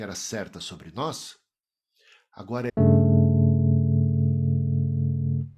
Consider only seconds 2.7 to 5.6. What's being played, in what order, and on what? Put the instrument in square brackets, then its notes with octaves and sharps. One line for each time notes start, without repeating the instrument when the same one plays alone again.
[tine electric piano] G2 C#3 A3